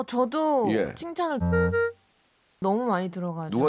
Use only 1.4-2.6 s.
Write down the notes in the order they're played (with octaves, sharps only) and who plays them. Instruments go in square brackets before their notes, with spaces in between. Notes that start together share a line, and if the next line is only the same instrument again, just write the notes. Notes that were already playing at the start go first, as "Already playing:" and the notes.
Already playing: [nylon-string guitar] F2
[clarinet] A#4
A#4